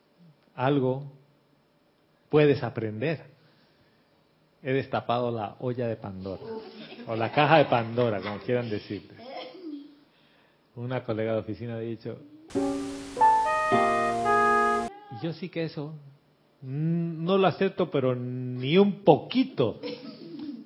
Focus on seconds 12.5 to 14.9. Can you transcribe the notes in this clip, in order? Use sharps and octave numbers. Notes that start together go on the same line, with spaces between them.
C#4 G4
B4 A5
D#5
A#3 F4 G4
G#4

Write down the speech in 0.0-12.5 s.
algo puedes aprender. He destapado la olla de Pandora, o la caja de Pandora, como quieran decirte. Una colega de oficina ha dicho,